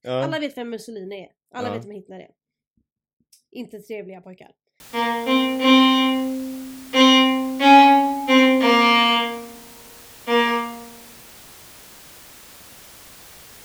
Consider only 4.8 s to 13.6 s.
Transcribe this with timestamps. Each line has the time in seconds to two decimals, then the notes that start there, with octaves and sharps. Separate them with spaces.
4.94 A#3
5.26 C4
5.60 C4
6.93 C4
7.60 C#4
8.28 C4
8.61 A#3
10.27 A#3